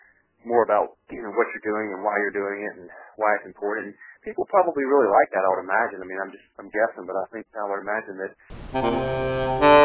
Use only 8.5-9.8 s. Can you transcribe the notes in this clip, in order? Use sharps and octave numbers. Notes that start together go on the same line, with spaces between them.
C3
A#2
C3
D3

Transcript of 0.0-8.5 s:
more about you know what you're doing and why you're doing it and why it's important. People probably really like that. I would imagine. I mean, I'm just I'm guessing, but I think I would imagine that